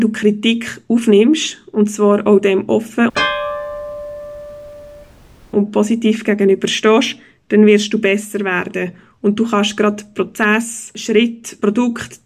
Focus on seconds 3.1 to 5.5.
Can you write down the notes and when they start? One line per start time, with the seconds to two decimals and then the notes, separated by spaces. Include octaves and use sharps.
3.16 C5 D5 G#5 D6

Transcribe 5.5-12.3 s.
und positiv gegenüberstehst, dann wirst du besser werden. Und du kannst gerade Prozess, Schritt, Produkt,